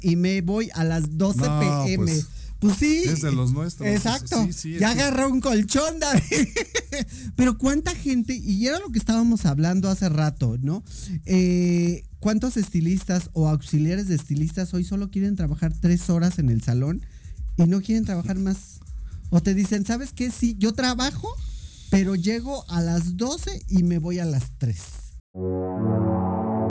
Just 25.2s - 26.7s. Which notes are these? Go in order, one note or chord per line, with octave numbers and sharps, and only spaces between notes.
F#2
A2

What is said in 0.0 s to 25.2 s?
y me voy a las 12 No, p.m. pues, Pues, sí. es de los nuestros. Exacto. Sí, sí, es ya agarró un colchón, David. Pero cuánta gente, y era lo que estábamos hablando hace rato, ¿no? Eh, ¿Cuántos estilistas o auxiliares de estilistas hoy solo quieren trabajar tres horas en el salón y no quieren trabajar más? O te dicen, ¿sabes qué? Sí, yo trabajo, pero llego a las 12 y me voy a las 3.